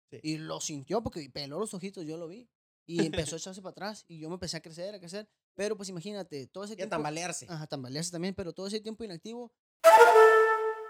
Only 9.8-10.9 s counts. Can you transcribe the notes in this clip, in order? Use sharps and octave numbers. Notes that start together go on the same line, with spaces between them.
E5
A5
A#4
F5
A4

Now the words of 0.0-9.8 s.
Sí. Y lo sintió porque peló los ojitos, yo lo vi. Y empezó a echarse para atrás. Y yo me empecé a crecer, a crecer. Pero pues imagínate, todo ese Y tiempo. tambalearse. Ajá, tambalearse también, pero todo ese tiempo inactivo.